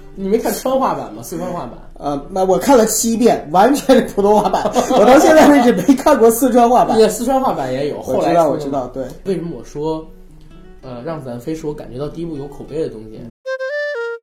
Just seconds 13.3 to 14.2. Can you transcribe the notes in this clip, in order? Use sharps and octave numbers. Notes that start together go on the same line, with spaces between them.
C5
C5
D5
A#4